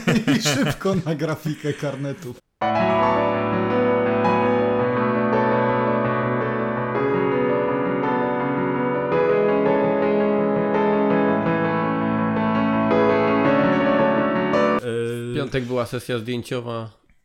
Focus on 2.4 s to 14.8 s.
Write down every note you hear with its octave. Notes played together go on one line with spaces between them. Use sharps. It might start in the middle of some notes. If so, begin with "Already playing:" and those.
A2 D5 F#5
E5 G#5
F#3
B5 D6
B3 A5 C#6
D4
A2
F#3
B3
D4
A2
F#3 G#5 B5
B3
D4
B2
A3
D4
B2 A4 C#5
B2
A3
D4
B2
B2
A3 A4
D4
B2
C#3 G#4
F#3
B3
D4
C#3
F#3
B3 A4
D4
C#3
F#3
B3
D4
E3 G#4 B4
G#3
C#4
E3 A4 C#5
E3
G#3
C#4
E3
E3
G#3 A4
C#4
E3
A2
E3
A3
C#4
A2
E3
A3
C#4
A2
E3 G#4 B4
A3
C#4
D3 C#5
D5
F#3
C#5
A3 D5
D3 A4 C#5
D3
F#3
A3 B4 D5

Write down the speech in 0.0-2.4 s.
i szybko na grafikę karnetów.